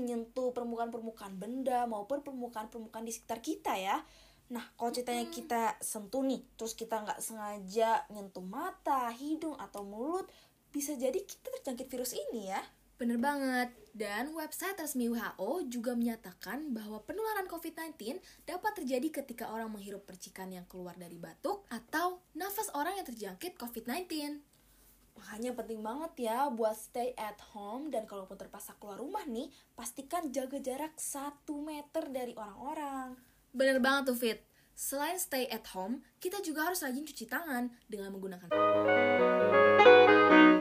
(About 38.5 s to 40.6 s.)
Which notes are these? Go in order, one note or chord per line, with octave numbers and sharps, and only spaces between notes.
G#2 B4 D#5
G#2
C#5 F#5
B3
F#3 B4 D#5
G#2 B4
G#4 C#5
G#2
G#4
G#2 F#4 B4
G#2 D#4 G#4
F#3 B3 D#4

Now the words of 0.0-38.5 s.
menyentuh permukaan-permukaan benda maupun permukaan-permukaan di sekitar kita ya. Nah, kalau ceritanya kita sentuh nih, terus kita nggak sengaja nyentuh mata, hidung, atau mulut, bisa jadi kita terjangkit virus ini ya. Bener banget. Dan website resmi WHO juga menyatakan bahwa penularan COVID-19 dapat terjadi ketika orang menghirup percikan yang keluar dari batuk atau nafas orang yang terjangkit COVID-19. Makanya penting banget ya buat stay at home dan kalaupun terpaksa keluar rumah nih, pastikan jaga jarak 1 meter dari orang-orang. Bener banget tuh Fit. Selain stay at home, kita juga harus rajin cuci tangan dengan menggunakan